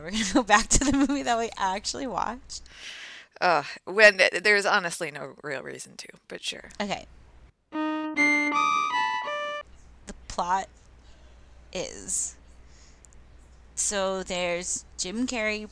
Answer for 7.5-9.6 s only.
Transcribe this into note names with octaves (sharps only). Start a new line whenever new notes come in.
D#4
D4 C7
D6 D#6
A5 B5
D5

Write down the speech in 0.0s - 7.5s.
We're gonna go back to the movie that we actually watched. Uh, when there's honestly no real reason to, but sure. Okay,